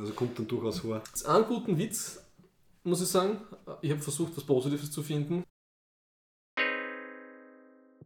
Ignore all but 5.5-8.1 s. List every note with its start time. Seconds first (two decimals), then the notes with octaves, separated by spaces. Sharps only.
6.57 C4 D#4 G#4 B4 C#5